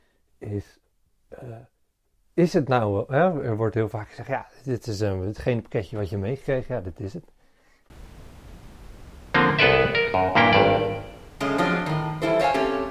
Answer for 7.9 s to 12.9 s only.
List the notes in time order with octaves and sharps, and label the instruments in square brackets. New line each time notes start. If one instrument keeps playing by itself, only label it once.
[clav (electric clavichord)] D3 F3 A#3 C4
C2 B3 A4 B4 D5 E5
A#4
F#2
G2 A#2 A#3 E4 G5
G#1 G2 D5
[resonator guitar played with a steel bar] F#2 C#3 G#3 A3 C#4
F3 F#3 G#3 C4 D4 F4
A2 D#3
E3 G3 E4 A4 C5
C5 C#5 E5 F5 G#5
A3 C4 C#4 G4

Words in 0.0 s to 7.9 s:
is, eh, is het nou, hè, er wordt heel vaak gezegd, ja, dit is een, hetgene pakketje wat je meegekregen, ja, dit is het.